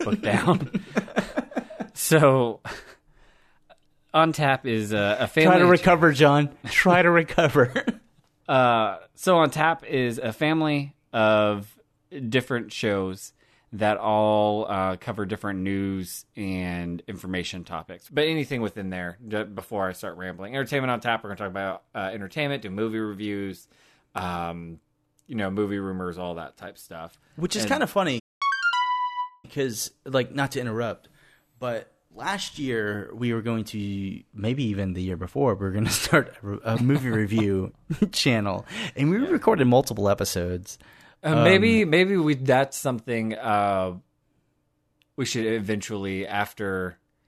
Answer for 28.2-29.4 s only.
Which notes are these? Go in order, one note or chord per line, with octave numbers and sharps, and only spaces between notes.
C#6
G6
F6
B5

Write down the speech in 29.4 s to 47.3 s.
because, like, not to interrupt, but last year we were going to, maybe even the year before, we were going to start a, a movie review channel, and we recorded multiple episodes. Uh, maybe maybe we that's something uh, we should eventually after